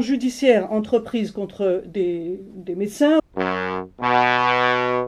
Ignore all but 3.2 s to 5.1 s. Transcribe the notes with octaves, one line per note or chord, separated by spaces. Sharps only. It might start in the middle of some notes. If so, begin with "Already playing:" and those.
F#2
B2